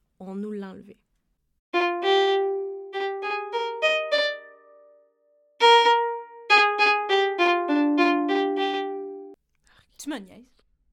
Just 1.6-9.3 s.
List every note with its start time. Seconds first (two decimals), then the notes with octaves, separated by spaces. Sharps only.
1.74 F4
2.03 G4
2.93 G4
3.23 G#4
3.53 A#4
3.82 D#5
4.12 D5
5.60 A#4
6.50 G#4
6.79 G#4
7.09 G4
7.38 F4
7.68 D4
7.98 F4
8.28 G4
8.58 G4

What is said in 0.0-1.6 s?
on nous l'enlevait.